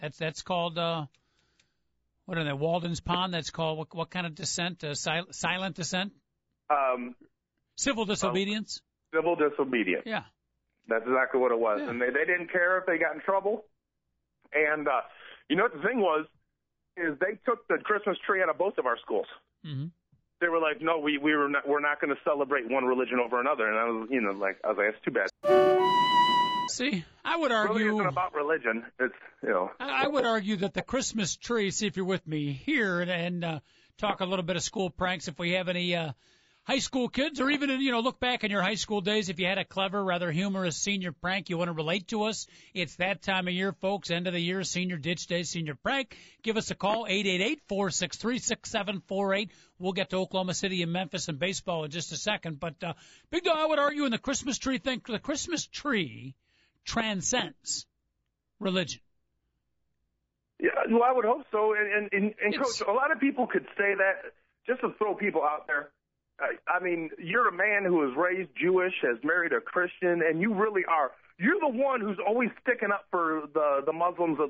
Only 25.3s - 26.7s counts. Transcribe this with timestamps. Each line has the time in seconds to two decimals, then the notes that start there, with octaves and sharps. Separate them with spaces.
25.45 F#4 D5
25.82 B5